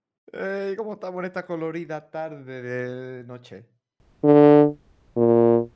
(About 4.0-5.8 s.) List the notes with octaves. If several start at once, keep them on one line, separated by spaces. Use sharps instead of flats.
D3
A#2